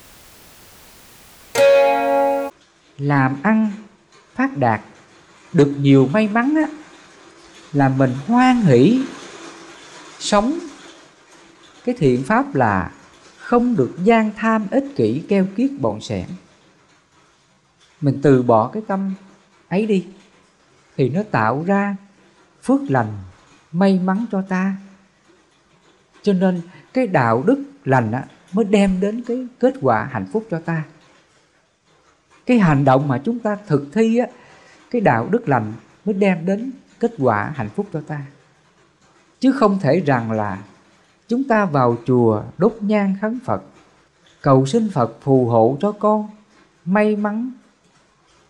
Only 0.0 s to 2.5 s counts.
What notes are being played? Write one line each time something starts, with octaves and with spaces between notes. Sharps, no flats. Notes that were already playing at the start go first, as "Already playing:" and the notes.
A#3 C#4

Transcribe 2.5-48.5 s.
làm ăn, phát đạt, được nhiều may mắn á, là mình hoan hỷ sống. Cái thiện pháp là không được gian tham ích kỷ keo kiết bọn sẻn mình từ bỏ cái tâm ấy đi thì nó tạo ra phước lành may mắn cho ta. Cho nên cái đạo đức lành á, mới đem đến cái kết quả hạnh phúc cho ta. Cái hành động mà chúng ta thực thi á, cái đạo đức lành mới đem đến kết quả hạnh phúc cho ta chứ không thể rằng là chúng ta vào chùa đốt nhang khấn phật. Cầu xin Phật phù hộ cho con, may mắn.